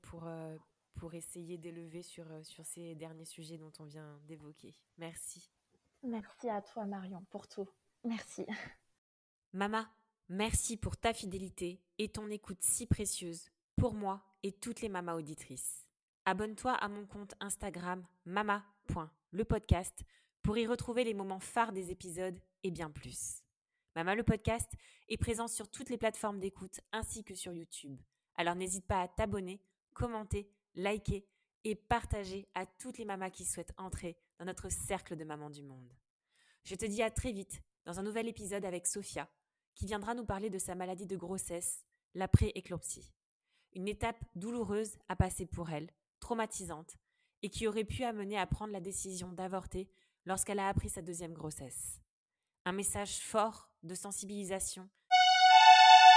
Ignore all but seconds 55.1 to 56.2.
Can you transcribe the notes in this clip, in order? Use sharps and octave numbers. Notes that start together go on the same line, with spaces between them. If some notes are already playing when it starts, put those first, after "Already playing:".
Already playing: F#5
A5